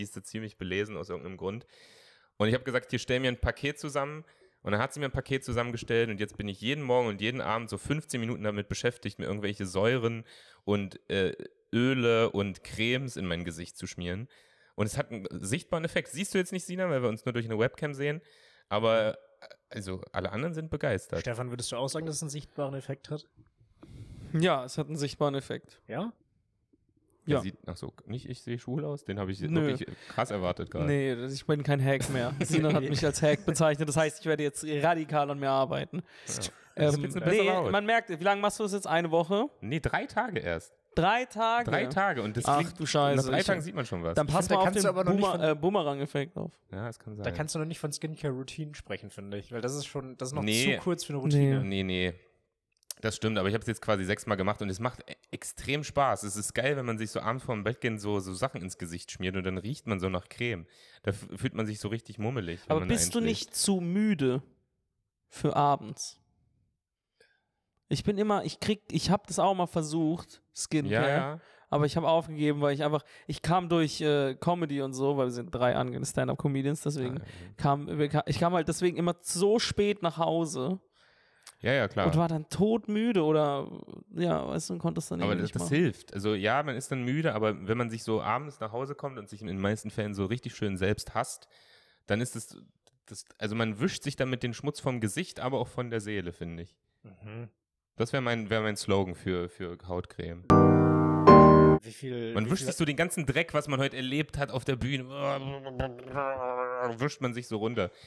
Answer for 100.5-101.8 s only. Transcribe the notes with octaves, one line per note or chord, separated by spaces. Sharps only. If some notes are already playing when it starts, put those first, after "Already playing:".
Already playing: G2 D#3 B3 D6
D#2 D#3 G3 D4 C6